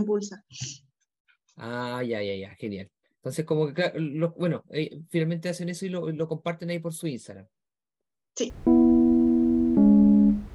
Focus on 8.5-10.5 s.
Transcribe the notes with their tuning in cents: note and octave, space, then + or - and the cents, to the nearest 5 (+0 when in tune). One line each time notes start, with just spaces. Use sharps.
B3 -10 E4 +0
G#3 +0 C#4 +25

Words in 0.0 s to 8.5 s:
impulsa. Ah, ya, ya, ya, genial. Entonces, como que, bueno, eh, finalmente hacen eso y lo, comparten ahí por su Instagram. Sí,